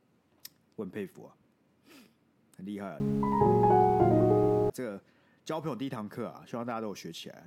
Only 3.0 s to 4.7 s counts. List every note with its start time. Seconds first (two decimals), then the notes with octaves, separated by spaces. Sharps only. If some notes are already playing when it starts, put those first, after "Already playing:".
Already playing: C#3 G#3
3.23 B5
3.32 A#5
3.40 A#2 F#3 G#4 G#5
3.63 G#5
3.70 F#4 F#5
4.00 A#2 F#3 F4 F5
4.10 D#4 D#5
4.20 F#4
4.30 G#4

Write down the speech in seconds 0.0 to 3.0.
我很佩服啊，很厉害啊！